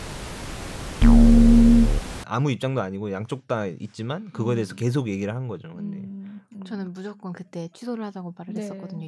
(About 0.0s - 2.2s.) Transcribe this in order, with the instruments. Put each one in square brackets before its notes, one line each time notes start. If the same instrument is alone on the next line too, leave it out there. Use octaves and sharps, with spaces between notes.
[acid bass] D1 [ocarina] A#3